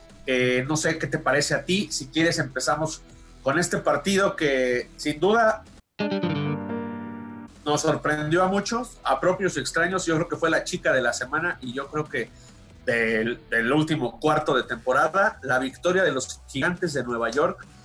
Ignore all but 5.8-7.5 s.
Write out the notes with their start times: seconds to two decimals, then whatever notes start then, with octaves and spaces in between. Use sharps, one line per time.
6.00 G#3 D4
6.11 G3
6.23 G2 F3
6.30 D#3
6.35 D3
6.46 A#3
6.69 A#3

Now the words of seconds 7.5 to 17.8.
nos sorprendió a muchos, a propios extraños. Yo creo que fue la chica de la semana y yo creo que del, último cuarto de temporada, la victoria de los gigantes de Nueva York